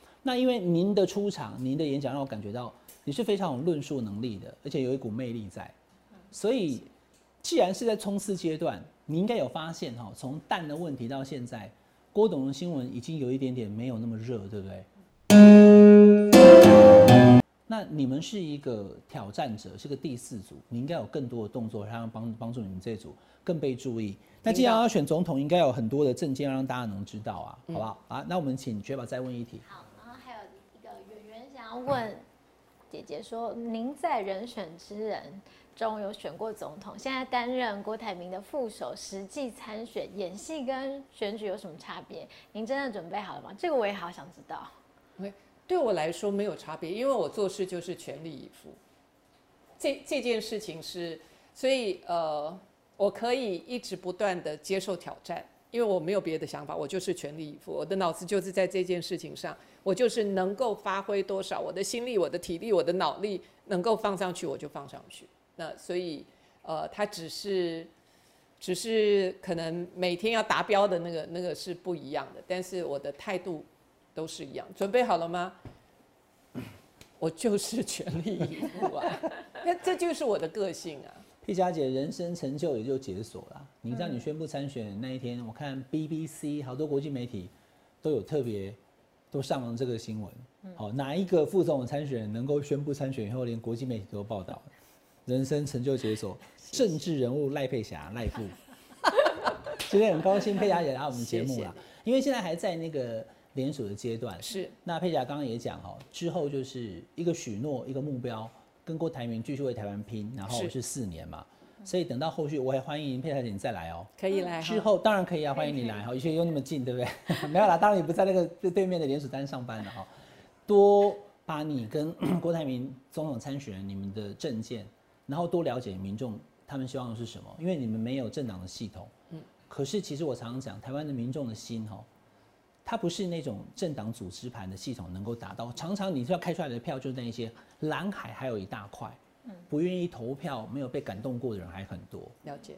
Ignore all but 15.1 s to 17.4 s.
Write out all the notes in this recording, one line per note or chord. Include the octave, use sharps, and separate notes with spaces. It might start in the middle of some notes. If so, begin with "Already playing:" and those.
G#3
F#3 E4 F4 C5
F2 G#2
B2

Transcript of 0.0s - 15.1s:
那因为您的出场，您的演讲让我感觉到你是非常有论述能力的，而且有一股魅力在。所以，既然是在冲刺阶段，你应该有发现哈，从蛋的问题到现在，郭董的新闻已经有一点点没有那么热，对不对？